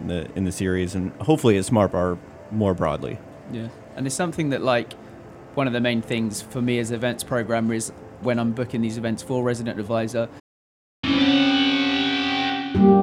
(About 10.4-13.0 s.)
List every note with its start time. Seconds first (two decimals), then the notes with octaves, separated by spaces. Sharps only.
11.04 C2 E3 C4 C#4
11.18 G4 F#5
12.75 G3 A#3 G4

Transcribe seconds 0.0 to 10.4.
in the in the series, and hopefully at Smart Bar more broadly. Yeah, and it's something that like one of the main things for me as events programmer is when I'm booking these events for Resident Advisor